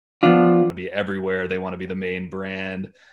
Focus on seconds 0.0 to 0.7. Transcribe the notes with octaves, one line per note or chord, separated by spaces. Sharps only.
F3 B3 D4 F4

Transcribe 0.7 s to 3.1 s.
to be everywhere. They want to be the main brand